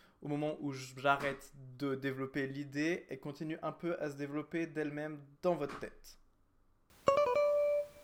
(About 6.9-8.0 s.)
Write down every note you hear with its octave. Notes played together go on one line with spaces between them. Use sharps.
C#5
D5
B4
D5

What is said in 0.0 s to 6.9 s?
au moment où j'arrête de développer l'idée, elle continue un peu à se développer d'elle-même dans votre tête.